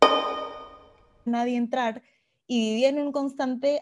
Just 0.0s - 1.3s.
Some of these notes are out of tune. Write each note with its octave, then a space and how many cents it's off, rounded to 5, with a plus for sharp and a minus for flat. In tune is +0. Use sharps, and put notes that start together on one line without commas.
D#5 -20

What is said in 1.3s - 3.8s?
nadie entrar, y vivía en un constante